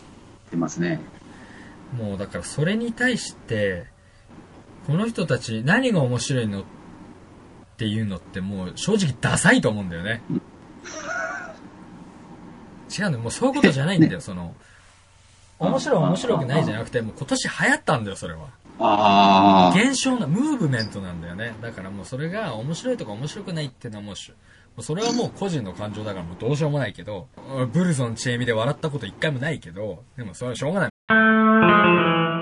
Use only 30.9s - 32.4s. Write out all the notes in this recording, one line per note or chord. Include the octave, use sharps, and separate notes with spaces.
A3
F3
G#3
F3
E3